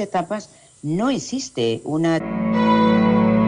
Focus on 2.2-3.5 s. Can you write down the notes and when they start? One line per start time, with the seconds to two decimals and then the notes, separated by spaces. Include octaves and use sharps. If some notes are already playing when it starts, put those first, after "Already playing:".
Already playing: A1 A2 F#3
2.53 B4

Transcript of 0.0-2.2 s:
etapas, no existe una